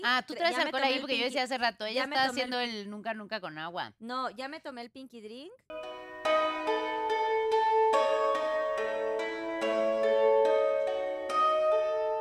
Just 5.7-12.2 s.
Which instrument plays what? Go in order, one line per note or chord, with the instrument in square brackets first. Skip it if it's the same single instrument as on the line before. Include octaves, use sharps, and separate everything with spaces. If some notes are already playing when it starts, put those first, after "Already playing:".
Already playing: [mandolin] D#4 B4
F#4
D#4 B4
A4
A4
A4
D#4 C#5
D#4
A3
E4
A3 C#5
A4
D#4
F#4
D#4 D#5
A4